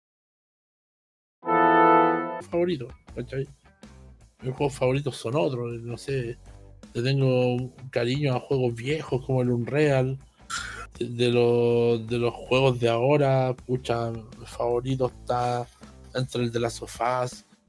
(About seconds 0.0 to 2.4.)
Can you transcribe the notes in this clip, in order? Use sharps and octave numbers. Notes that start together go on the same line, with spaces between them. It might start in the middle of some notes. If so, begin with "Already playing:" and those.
E2 E3 F3 B3 A4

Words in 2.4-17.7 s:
favorito. ¿Cachai? Mis juegos favoritos son otros, no sé. Le tengo un cariño a juegos viejos como el Unreal. De, los, de los juegos de ahora, pucha, mi favorito está entre el de las sofás.